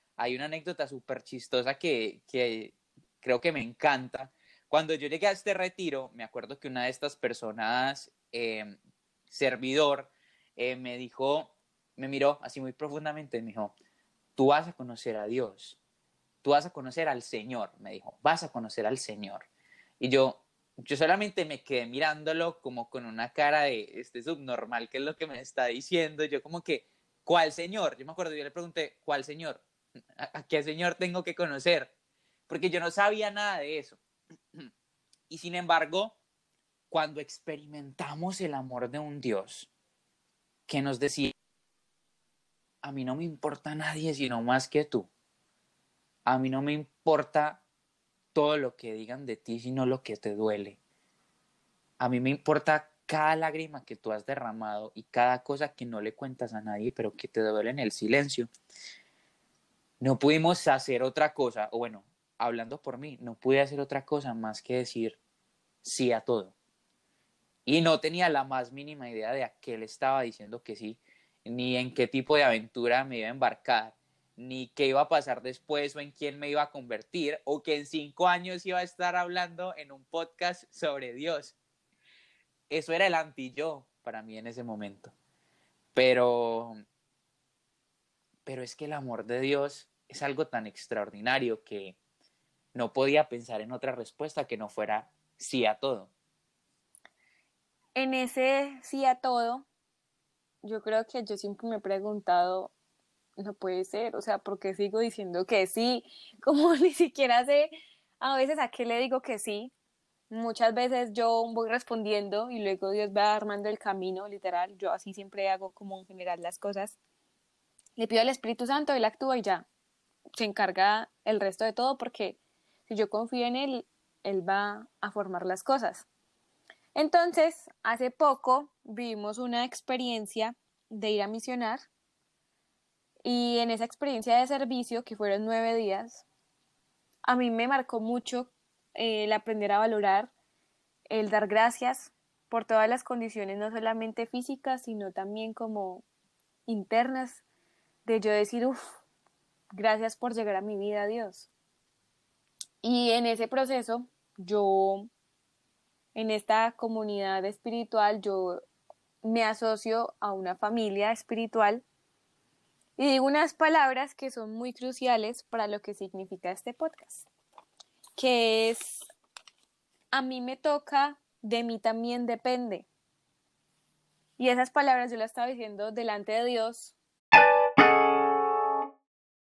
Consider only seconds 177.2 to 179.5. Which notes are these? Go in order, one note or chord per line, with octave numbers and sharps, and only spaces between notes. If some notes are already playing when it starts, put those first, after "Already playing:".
B4 D5 E5 G#5 A5
C#4 G#4 A4 D#5 F#5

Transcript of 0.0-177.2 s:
hay una anécdota súper chistosa que, que creo que me encanta. Cuando yo llegué a este retiro, me acuerdo que una de estas personas, eh, servidor, eh, me dijo, me miró así muy profundamente y me dijo, tú vas a conocer a Dios, tú vas a conocer al Señor, me dijo, vas a conocer al Señor. Y yo, yo solamente me quedé mirándolo como con una cara de este subnormal, ¿qué es lo que me está diciendo? Yo como que, ¿cuál Señor? Yo me acuerdo, yo le pregunté, ¿cuál Señor? ¿A, qué Señor tengo que conocer? Porque yo no sabía nada de eso. Y sin embargo, cuando experimentamos el amor de un Dios que nos decía, a mí no me importa nadie sino más que tú. A mí no me importa todo lo que digan de ti, sino lo que te duele. A mí me importa cada lágrima que tú has derramado y cada cosa que no le cuentas a nadie, pero que te duele en el silencio. No pudimos hacer otra cosa, o bueno, hablando por mí, no pude hacer otra cosa más que decir sí a todo. Y no tenía la más mínima idea de a qué le estaba diciendo que sí, ni en qué tipo de aventura me iba a embarcar, ni qué iba a pasar después o en quién me iba a convertir, o que en cinco años iba a estar hablando en un podcast sobre Dios. Eso era el anti-yo para mí en ese momento. Pero, pero es que el amor de Dios es algo tan extraordinario que no podía pensar en otra respuesta que no fuera sí a todo. En ese sí a todo, yo creo que yo siempre me he preguntado, no puede ser, o sea, ¿por qué sigo diciendo que sí? Como ni siquiera sé a veces a qué le digo que sí. Muchas veces yo voy respondiendo y luego Dios va armando el camino, literal. Yo así siempre hago como en general las cosas. Le pido al Espíritu Santo, Él actúa y ya. Se encarga el resto de todo porque si yo confío en Él, Él va a formar las cosas. Entonces, hace poco vivimos una experiencia de ir a misionar y en esa experiencia de servicio, que fueron nueve días, a mí me marcó mucho el aprender a valorar, el dar gracias por todas las condiciones, no solamente físicas, sino también como internas, de yo decir, uff, gracias por llegar a mi vida, Dios. Y en ese proceso, yo en esta comunidad espiritual yo me asocio a una familia espiritual y digo unas palabras que son muy cruciales para lo que significa este podcast, que es, a mí me toca, de mí también depende. Y esas palabras yo las estaba diciendo delante de Dios.